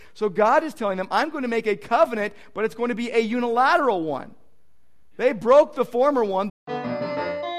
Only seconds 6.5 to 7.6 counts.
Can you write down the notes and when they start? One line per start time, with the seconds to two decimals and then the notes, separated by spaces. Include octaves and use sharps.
6.67 D3 B3
6.84 B2 D4
7.01 C3 D4
7.17 F2 D4
7.42 F4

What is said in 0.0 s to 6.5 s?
So God is telling them, I'm going to make a covenant, but it's going to be a unilateral one. They broke the former one.